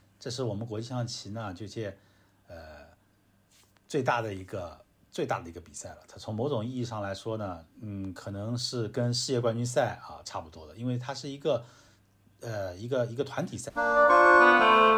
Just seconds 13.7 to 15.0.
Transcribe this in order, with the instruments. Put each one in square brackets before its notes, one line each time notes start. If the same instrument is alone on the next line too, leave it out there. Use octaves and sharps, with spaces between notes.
[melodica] A#3 D4
[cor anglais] D5
[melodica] D4 F4 C#6 [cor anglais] C5
[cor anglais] B3
[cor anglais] A3 [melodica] C5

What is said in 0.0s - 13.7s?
这是我们国际象棋呢这届呃最大的一个最大的一个比赛了。它从某种意义上来说呢，嗯，可能是跟世界冠军赛啊差不多的，因为它是一个呃一个一个团体赛。